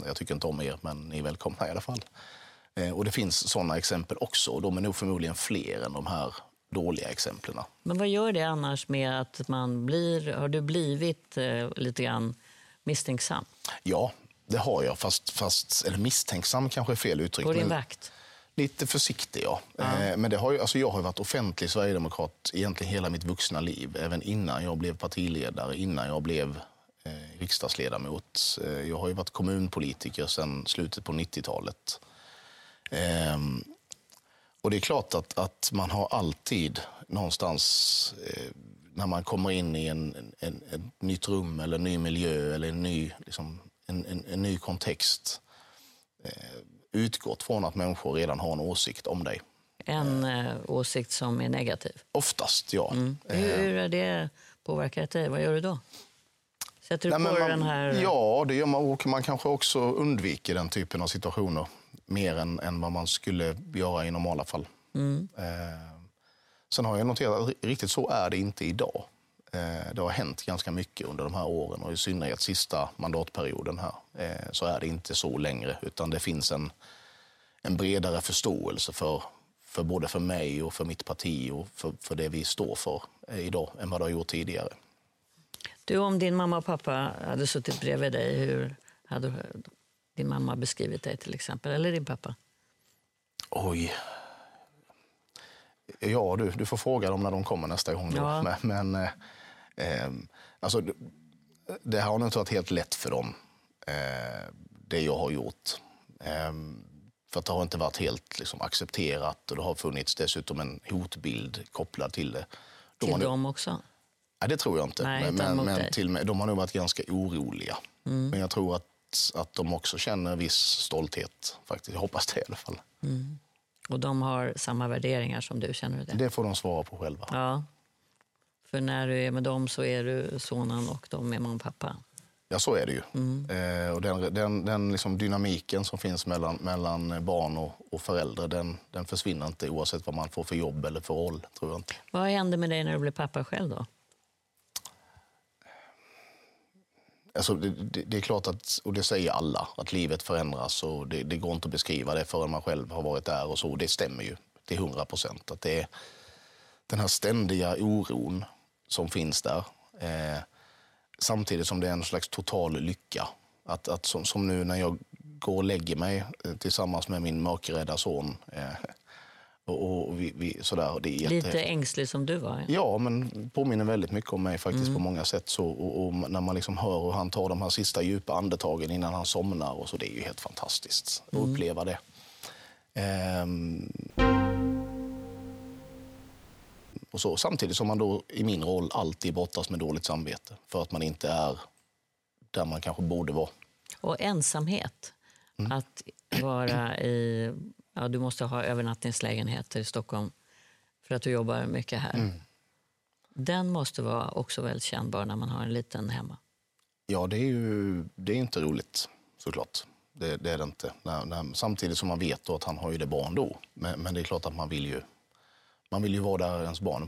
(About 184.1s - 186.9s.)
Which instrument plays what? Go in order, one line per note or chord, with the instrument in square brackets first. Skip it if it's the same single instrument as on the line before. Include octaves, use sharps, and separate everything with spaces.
[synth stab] G1 C4 A#4